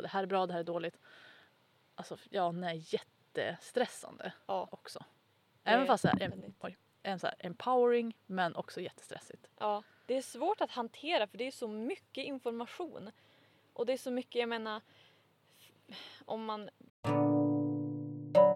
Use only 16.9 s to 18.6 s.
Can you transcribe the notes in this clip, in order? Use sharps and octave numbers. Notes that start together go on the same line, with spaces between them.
A#2 D3 B3
F#3 D5 B5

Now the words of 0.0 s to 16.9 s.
och det här är bra, det här är dåligt. Alltså ja, nej, jättestressande Ja. också. Även fast det är en, väldigt. oj, en så empowering men också jättestressigt. Ja, det är svårt att hantera för det är så mycket information. Och det är så mycket, jag menar, om man